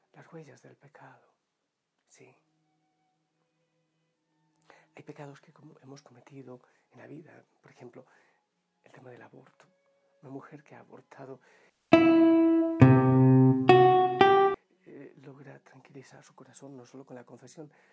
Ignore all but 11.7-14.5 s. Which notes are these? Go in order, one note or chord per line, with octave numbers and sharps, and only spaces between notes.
E4
C3
F#4
G4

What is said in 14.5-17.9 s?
eh, logra tranquilizar su corazón no solo con la confesión,